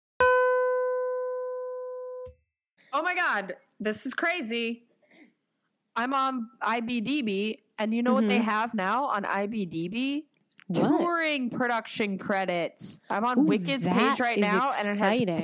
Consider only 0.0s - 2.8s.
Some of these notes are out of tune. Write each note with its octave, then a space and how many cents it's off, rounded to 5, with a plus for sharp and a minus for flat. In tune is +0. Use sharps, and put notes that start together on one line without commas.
B4 +35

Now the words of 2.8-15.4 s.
Oh my God, this is crazy. I'm on IBDB, and you know what they have now on IBDB? What? Touring production credits. I'm on Ooh, Wicked's page right now, and it has.